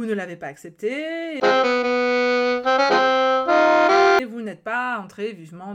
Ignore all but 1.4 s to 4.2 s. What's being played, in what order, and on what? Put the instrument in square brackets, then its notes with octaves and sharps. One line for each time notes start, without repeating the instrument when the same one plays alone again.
[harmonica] F3 G#3 C4
B3
B3
C4
C#4
F3 G#3 C4
D#4 F4
F4 G4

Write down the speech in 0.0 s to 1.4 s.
ne l'avez pas accepté